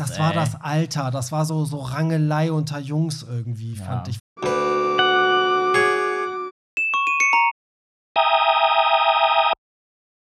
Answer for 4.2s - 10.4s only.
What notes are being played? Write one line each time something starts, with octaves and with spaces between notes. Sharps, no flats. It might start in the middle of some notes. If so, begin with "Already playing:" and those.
D2 F#4 B4 D6
F#5
G#4 C#5
E7
C#6
D#7
C#7
A#5
E5 G5 G#5 A#5 D#6